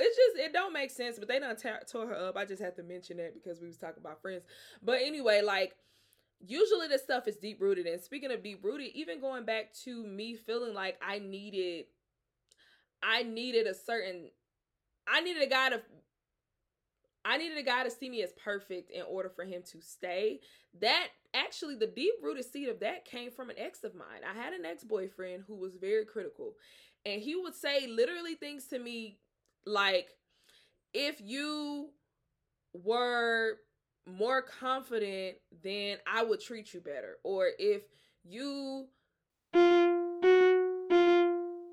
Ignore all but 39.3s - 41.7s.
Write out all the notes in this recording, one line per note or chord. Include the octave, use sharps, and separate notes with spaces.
F4
F#4
F4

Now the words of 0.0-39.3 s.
It's just it don't make sense. But they don't tore her up. I just had to mention it because we was talking about friends. But anyway, like usually this stuff is deep rooted. And speaking of deep rooted, even going back to me feeling like I needed, I needed a certain, I needed a guy to. I needed a guy to see me as perfect in order for him to stay. That actually, the deep rooted seed of that came from an ex of mine. I had an ex boyfriend who was very critical and he would say literally things to me like if you were more confident then i would treat you better or if you